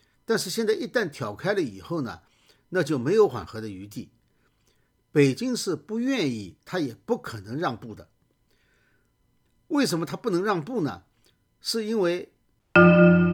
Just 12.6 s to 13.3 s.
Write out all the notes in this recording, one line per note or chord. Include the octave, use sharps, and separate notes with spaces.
F#2 F3 F4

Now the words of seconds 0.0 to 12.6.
但是现在一旦挑开了以后呢，那就没有缓和的余地。北京是不愿意，他也不可能让步的。为什么他不能让步呢？是因为